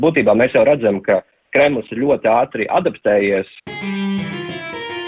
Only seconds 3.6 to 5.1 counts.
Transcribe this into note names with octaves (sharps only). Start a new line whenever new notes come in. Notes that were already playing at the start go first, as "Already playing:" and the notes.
G#4
G3
E3
F4
E4
A#4
F4